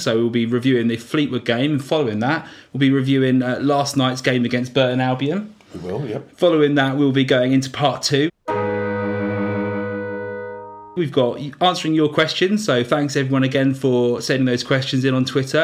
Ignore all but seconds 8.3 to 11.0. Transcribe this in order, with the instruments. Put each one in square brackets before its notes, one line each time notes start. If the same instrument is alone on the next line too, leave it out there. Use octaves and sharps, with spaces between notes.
[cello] G#2 [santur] D#4 G#4 [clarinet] B4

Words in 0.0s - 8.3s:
So we'll be reviewing the Fleetwood game, and following that, we'll be reviewing uh, last night's game against Burton Albion. We will, yep. Following that, we'll be going into part two.